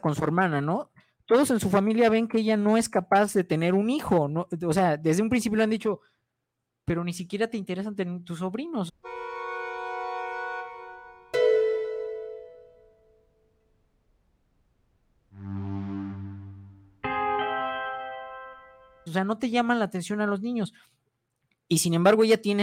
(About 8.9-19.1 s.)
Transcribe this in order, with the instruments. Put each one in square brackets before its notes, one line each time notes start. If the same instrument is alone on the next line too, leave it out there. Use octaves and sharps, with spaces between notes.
[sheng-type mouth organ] F#4 A#4 B4 F#5 C#6
[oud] A4 B4 E5
[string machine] G2
[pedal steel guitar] C4 G#4 C5
C5 E5 G5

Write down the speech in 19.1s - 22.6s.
o sea, no te llaman la atención a los niños. Y sin embargo, ella tiene